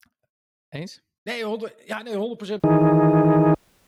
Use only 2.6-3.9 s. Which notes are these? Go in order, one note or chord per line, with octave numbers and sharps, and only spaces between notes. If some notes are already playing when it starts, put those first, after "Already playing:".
D#3 E3 D#4 G#4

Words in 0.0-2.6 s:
Eens? Nee, 100, ja, nee, 100%.